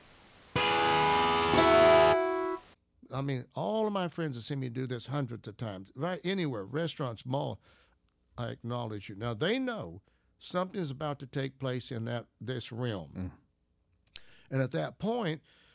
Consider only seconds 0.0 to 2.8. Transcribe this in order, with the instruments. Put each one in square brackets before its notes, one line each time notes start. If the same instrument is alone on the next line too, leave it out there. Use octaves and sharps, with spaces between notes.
[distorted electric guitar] G#4 B4
[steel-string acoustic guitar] E4 F#4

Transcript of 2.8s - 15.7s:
I mean, all of my friends have seen me do this hundreds of times, right anywhere, restaurants, mall. I acknowledge you. Now they know something is about to take place in that this realm, mm. And at that point,